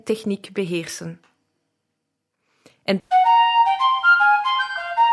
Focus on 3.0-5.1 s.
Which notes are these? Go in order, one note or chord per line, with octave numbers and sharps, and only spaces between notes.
F#5
A#5
G5
C6
F6
G#5
C6
G6
F5
A#5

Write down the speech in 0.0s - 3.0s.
techniek beheersen. En